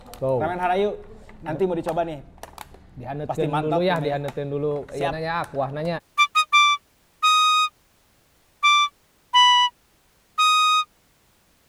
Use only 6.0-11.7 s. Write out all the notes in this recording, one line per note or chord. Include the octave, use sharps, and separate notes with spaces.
D6
D#6
D6
D#6
D6
B5
D#6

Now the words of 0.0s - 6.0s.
Tuh. Ramen Harayu. Nanti mau dicoba nih. Mantap dulu ya, ini. dihaneutkeun dulu. Siap. Iya nanya ah, kuah nanya.